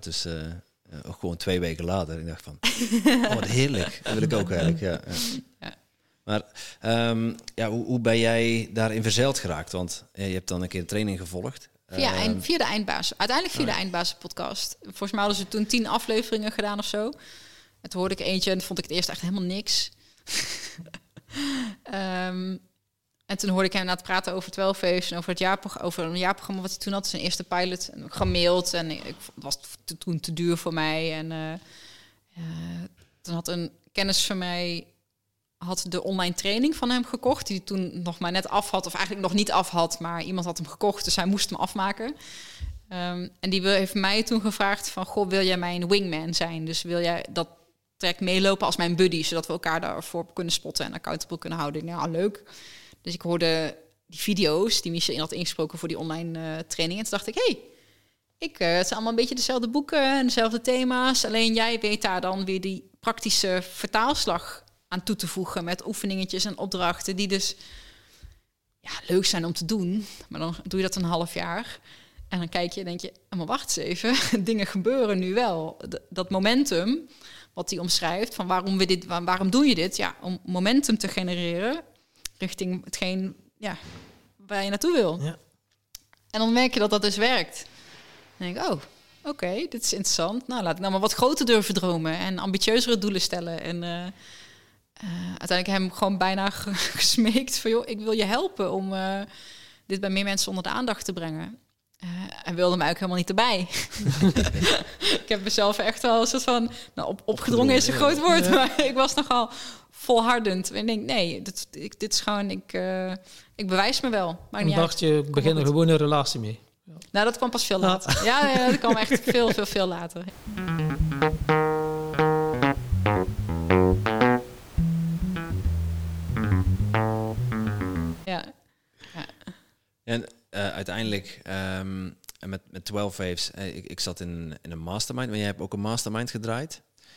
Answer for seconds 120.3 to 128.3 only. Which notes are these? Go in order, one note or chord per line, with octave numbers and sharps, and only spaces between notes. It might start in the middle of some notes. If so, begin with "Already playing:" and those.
G#3
F#3
E3
D#3
C#3
D#3
C#3
D#3
D#3
C#3
D#3
C#3
D#3
B2
C#3
B2
F#2
G#2
F#2
G#2
G#2
E2
F#2
G#2
A2
B2
E3
F#3
E3
F#2
E2
B2
A2
G#2
F#2
F#2
G#2
A2
B2
A2
G#2
F#2
E2